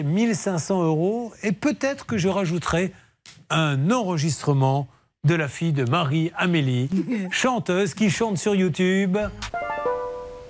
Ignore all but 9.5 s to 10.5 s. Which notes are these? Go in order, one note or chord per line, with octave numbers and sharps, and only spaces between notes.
F5
D5
A5
D5
B4